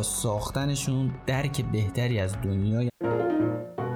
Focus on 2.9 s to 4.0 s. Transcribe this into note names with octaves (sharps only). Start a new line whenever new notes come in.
A#2 F3 A#4
G#4
F4
D#4
A#2 F3
B2 F#4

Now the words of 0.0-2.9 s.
ساختنشون درک بهتری از دنیای